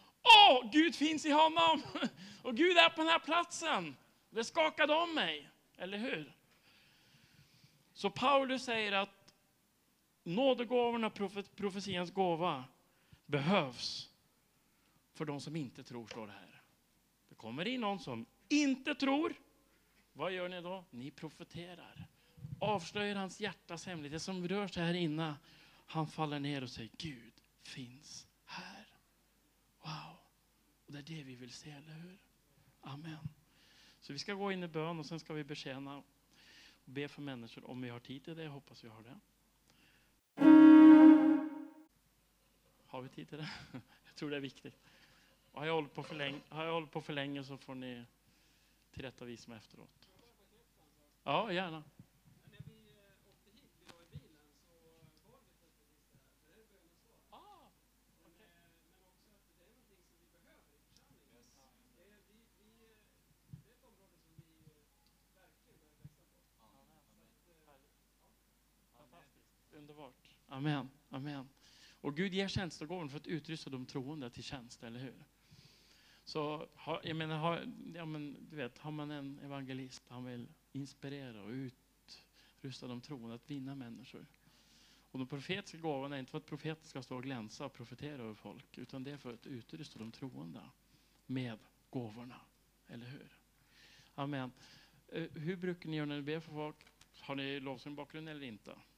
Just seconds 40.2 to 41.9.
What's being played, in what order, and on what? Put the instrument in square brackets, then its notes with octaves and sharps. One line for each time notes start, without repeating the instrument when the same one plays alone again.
[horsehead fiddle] C#4 D#4